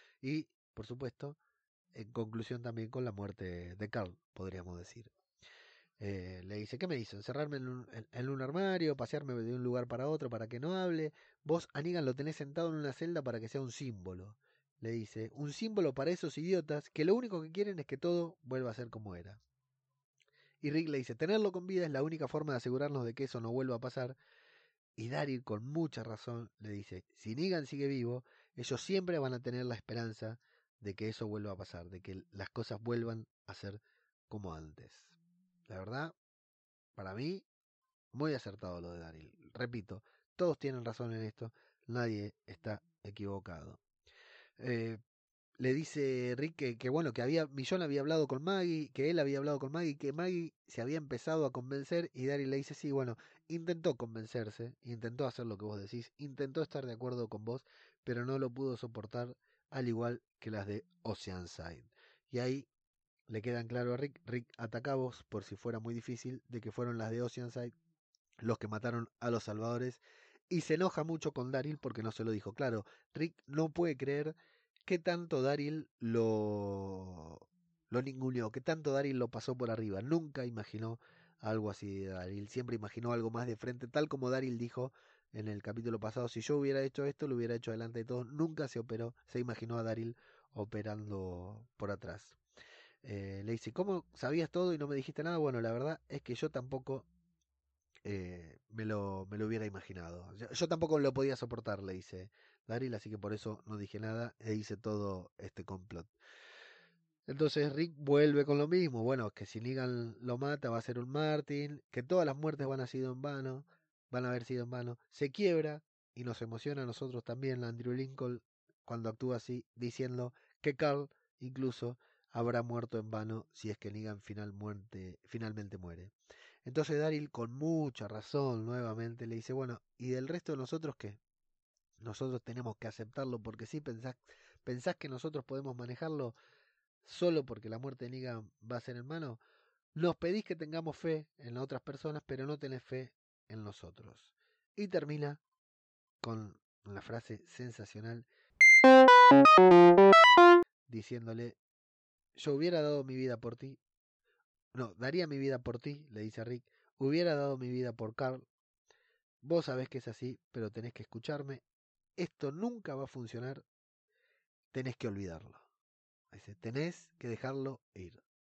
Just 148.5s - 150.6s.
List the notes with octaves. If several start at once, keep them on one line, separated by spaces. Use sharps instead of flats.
C7
C4
B4
C#3
D#5
F#3
F3
G3
E5
B5
F4